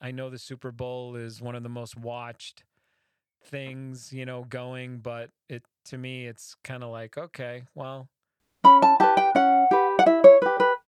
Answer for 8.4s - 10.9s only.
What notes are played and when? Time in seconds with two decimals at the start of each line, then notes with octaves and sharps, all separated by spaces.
8.64 C#4 B5
8.82 A5
9.00 G4 B4 A5
9.17 G5
9.35 C#4 F#5
9.71 G4 B4
9.99 F#5
10.06 E4 E5
10.24 C#5
10.42 G4 B4
10.60 B4